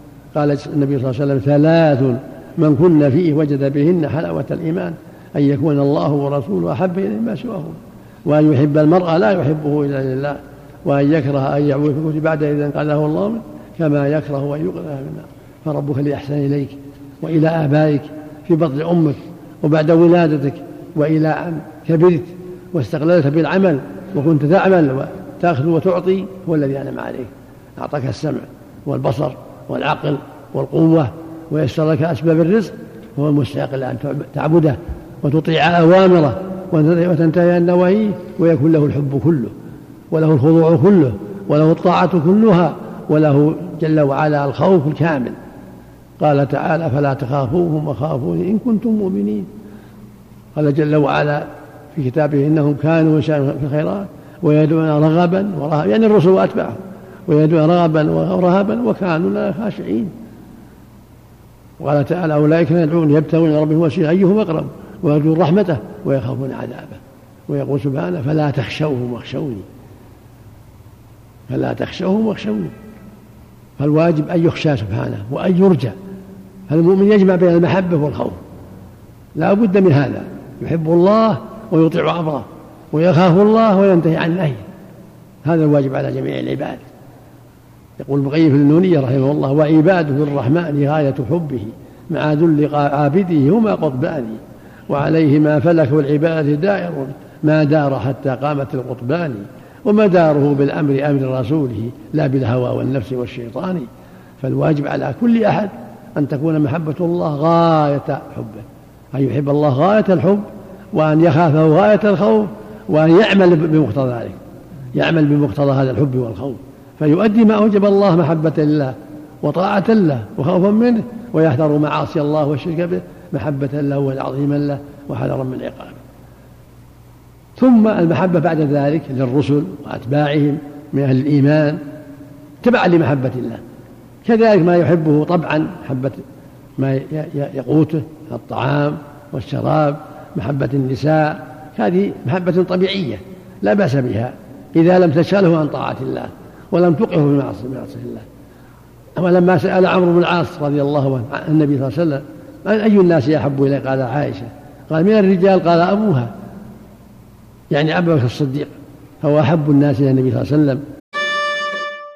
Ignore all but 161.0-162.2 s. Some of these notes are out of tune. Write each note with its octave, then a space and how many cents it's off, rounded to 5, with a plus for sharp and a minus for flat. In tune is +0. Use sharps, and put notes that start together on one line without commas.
D5 +0